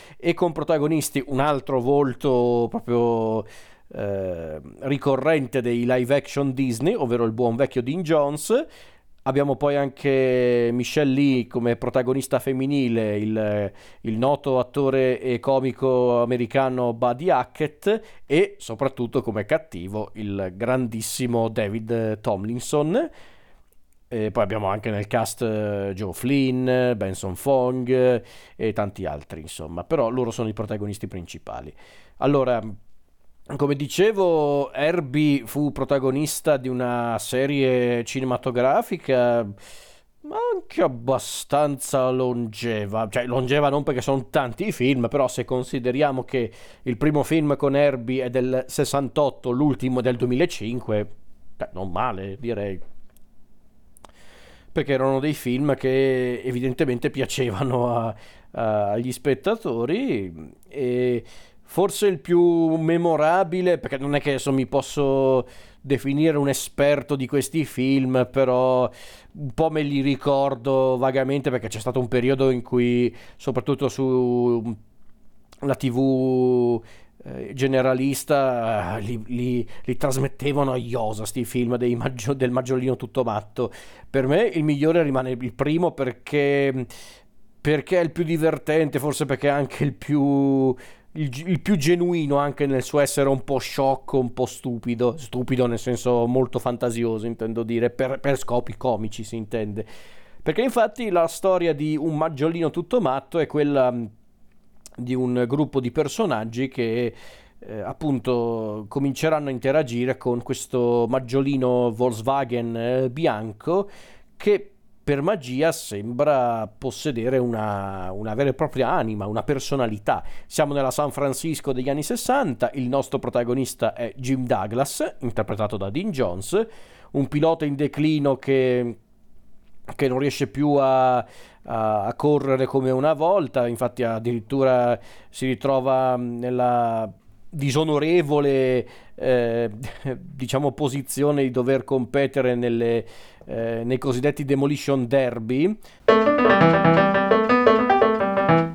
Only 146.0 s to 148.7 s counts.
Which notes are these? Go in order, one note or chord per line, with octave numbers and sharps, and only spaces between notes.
A3
D4
B3
A3
G3
E3
G3
E3
G3
G3
A3
B3
A3
B3
G4
A3
G3
G3
E3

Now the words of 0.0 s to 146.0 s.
e con protagonisti un altro volto proprio eh, ricorrente dei live action Disney, ovvero il buon vecchio Dean Jones, Abbiamo poi anche Michelle Lee come protagonista femminile, il, il, noto attore e comico americano Buddy Hackett e soprattutto come cattivo il grandissimo David Tomlinson. E poi abbiamo anche nel cast eh, Joe Flynn, Benson Fong e tanti altri, insomma, però loro sono i protagonisti principali. Allora, come dicevo, Herbie fu protagonista di una serie cinematografica ma anche abbastanza longeva, cioè longeva non perché sono tanti i film, però se consideriamo che il primo film con Herbie è del 68, l'ultimo del 2005, beh, non male direi. Perché erano dei film che evidentemente piacevano a, a, agli spettatori e Forse il più memorabile, perché non è che adesso mi posso definire un esperto di questi film, però un po' me li ricordo vagamente perché c'è stato un periodo in cui, soprattutto su la TV eh, generalista, eh, li, li, li, trasmettevano a iosa sti film maggio, del Maggiolino tutto matto. Per me il migliore rimane il primo perché perché è il più divertente, forse perché è anche il più il, il, più genuino anche nel suo essere un po' sciocco, un po' stupido, stupido nel senso molto fantasioso intendo dire, per, per scopi comici si intende. Perché infatti la storia di un maggiolino tutto matto è quella di un gruppo di personaggi che eh, appunto cominceranno a interagire con questo maggiolino Volkswagen eh, bianco che per magia sembra possedere una, una, vera e propria anima, una personalità. Siamo nella San Francisco degli anni 60, il nostro protagonista è Jim Douglas, interpretato da Dean Jones, un pilota in declino che che non riesce più a, a, a, correre come una volta, infatti addirittura si ritrova nella disonorevole eh, diciamo posizione di dover competere nelle, eh, nei cosiddetti demolition derby